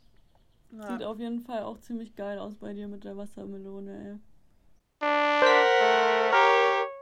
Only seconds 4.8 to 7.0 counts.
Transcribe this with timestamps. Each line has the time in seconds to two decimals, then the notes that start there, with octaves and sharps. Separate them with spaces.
5.02 D4
5.42 A#4 C5 F#5 B6
5.81 A3
6.33 G4 A#4 C#5